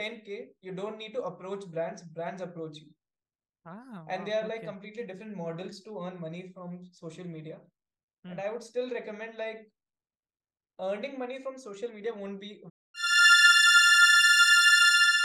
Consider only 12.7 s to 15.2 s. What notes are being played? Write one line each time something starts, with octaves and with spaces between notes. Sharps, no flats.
F6 A6